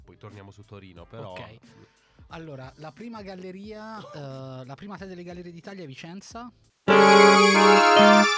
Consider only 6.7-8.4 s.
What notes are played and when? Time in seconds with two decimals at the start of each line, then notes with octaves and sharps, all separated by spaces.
6.88 G3 G#3 C#4 G#4 A4 D5 C#6 D7
7.54 D#4 F4 F5 E6 F6
7.96 G#3 D#5 D6 A6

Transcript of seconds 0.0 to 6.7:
Poi torniamo su Torino, però. Ok. Allora, la prima galleria, uh, la prima sede delle Gallerie d'Italia è Vicenza,